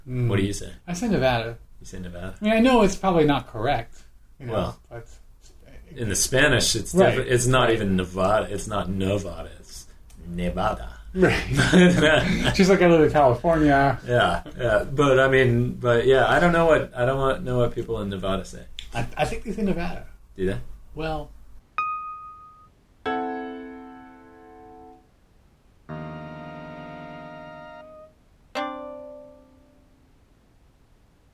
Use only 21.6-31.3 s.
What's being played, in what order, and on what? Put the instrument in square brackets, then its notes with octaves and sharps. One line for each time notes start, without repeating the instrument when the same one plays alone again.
[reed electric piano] D#6
[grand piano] C4 E4 A4 F#5 E6 G#6
[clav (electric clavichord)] D#2 [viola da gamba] D3 F3 B3 [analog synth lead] D#5 [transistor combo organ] F5 A#5
[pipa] C4 D4 D5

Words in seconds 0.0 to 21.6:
Mm. What do you say? I say Nevada. You say Nevada? I mean, I know it's probably not correct. You know, Well. but In the Spanish, it's Right. defi- it's not Right. even Nevada. It's not Nevada. It's Nevada. right. yeah, just like I live in California. yeah. But I mean, but yeah, I don't know what I don't want, know what people in Nevada say. I, I think they say Nevada. Do they? Well,